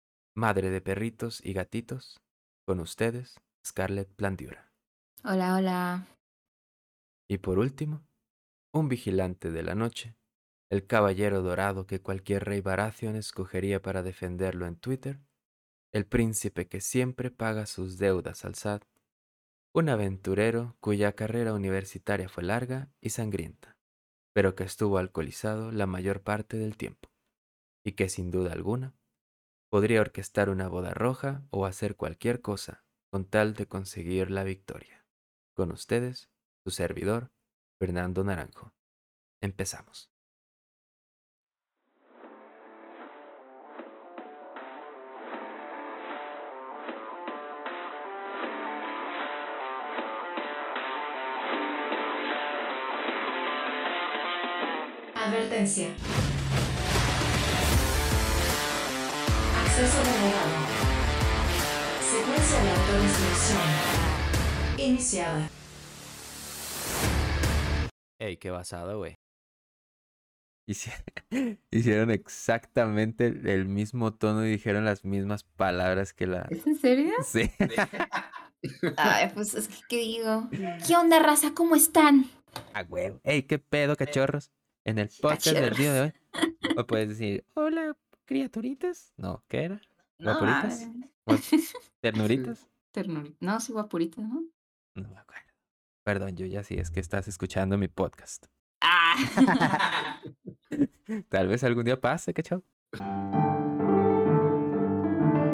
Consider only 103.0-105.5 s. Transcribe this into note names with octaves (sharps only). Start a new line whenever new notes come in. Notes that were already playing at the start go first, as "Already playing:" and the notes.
Already playing: G2 G5
D3 A3 G5
G2 A4
G4
A4
A4
D3 A3
A4
G2 A4
E4
D3 A3
D4